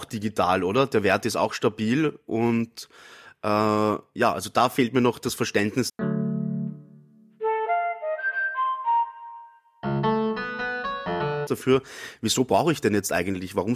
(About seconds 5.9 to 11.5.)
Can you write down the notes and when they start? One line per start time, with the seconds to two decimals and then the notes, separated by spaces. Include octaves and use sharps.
5.99 D3 F#3 A3
7.41 A4
7.67 F5
8.01 D#5
8.17 G6
8.31 G6
8.54 C6
8.84 A#5
9.83 C#2
10.04 A3
10.37 B3
10.59 B3
10.84 C#5
11.06 F2
11.20 D3